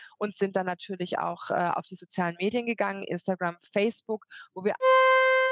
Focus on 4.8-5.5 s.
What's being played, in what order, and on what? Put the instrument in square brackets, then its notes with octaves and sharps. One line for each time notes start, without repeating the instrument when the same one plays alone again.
[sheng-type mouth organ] C5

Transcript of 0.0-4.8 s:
und sind dann natürlich auch äh, auf die sozialen Medien gegangen, Instagram, Facebook, wo wir